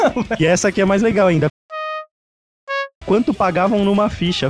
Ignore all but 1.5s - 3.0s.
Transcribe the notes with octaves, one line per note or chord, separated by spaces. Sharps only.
D#5
C#5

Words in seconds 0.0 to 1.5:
e essa aqui é mais legal ainda.